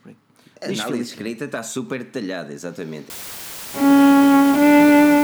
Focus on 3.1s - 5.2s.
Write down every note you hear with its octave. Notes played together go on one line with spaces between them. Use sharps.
C#4
D4